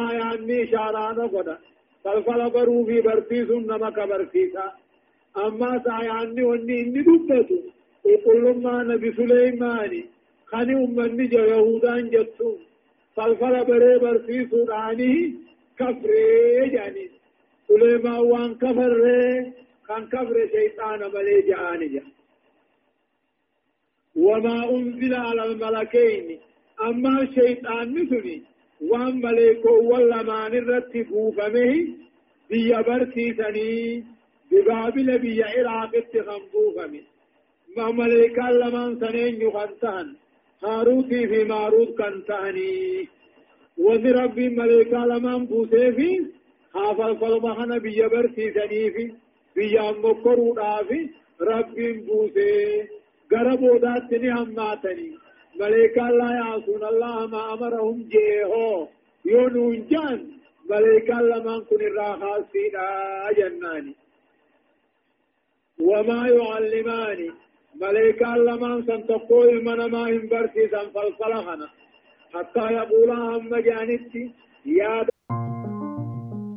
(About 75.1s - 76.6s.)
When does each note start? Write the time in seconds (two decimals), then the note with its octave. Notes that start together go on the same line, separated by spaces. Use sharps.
75.30 A#2 C6
75.47 A#2
75.64 G#3
75.81 D4
75.97 A#2
76.14 A#2
76.31 G#3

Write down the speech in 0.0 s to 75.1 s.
آياني شارانا قد فالفل برو في برسيسو نمك برسيسا أما ساياني وني إني دبتو يقول ما نبي سليماني خاني أمني جو يهودان جتو فالفل بري برسيسو داني كفري جاني. سليمان وان كفر كان كفر شيطان ملي جاني جا. وما أنزل على الملكين. أما الشيطان مثلي وان مليكو ولا ما نرتبو فمه بيا برسيسني ببابل بيا عراق اتخنبو فمه ما مليكا لمن سنين يغنتان هاروتي في ماروت كان تاني وذي ربي ملائكة لمن بوسي في حافظ فلما بيا برسي سني في بيا مكرو في ربي بوسي غربو داتني هماتني ملائكة لا يعصون الله ما أمرهم جيهو يونون جان ملائكة لمن كن الراحة سيدا جناني وما يعلماني ملائكة لمن سنتقوي من ما هم برسيسا فالصلحنا حتى يقول هم جانتي ياد